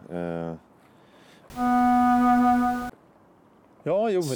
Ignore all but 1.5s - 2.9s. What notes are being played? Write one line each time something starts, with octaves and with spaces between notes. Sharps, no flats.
B3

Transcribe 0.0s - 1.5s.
Eh,